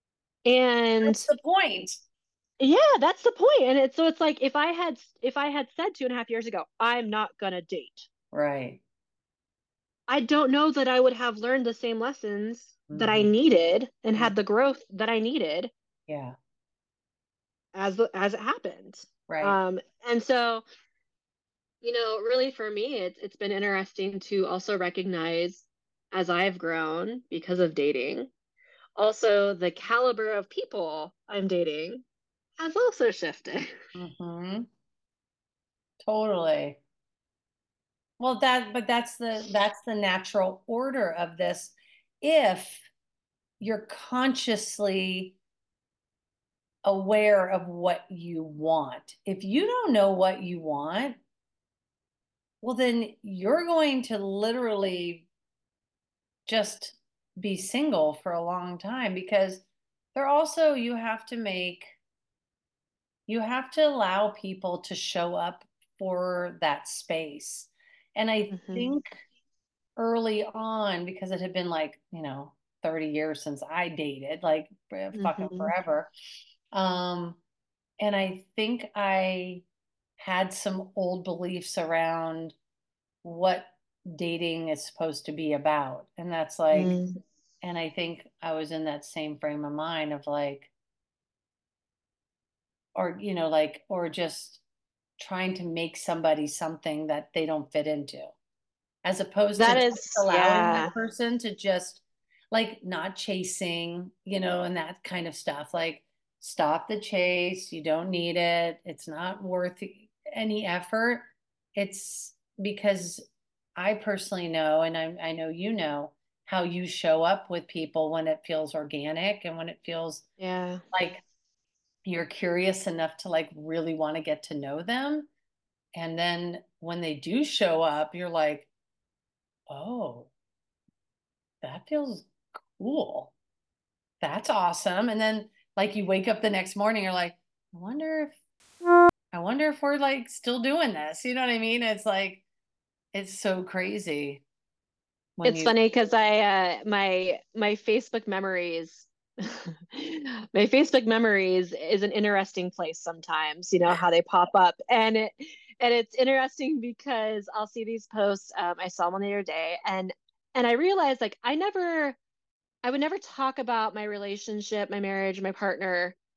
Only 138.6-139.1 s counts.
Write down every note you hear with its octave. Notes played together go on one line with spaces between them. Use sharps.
F4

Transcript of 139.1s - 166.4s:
I wonder if we're like still doing this. You know what I mean? It's like it's so crazy. It's you... funny because I uh my my Facebook memories my Facebook memories is an interesting place sometimes, you know, how they pop up. And it and it's interesting because I'll see these posts. Um, I saw one the other day and and I realized like I never I would never talk about my relationship, my marriage, my partner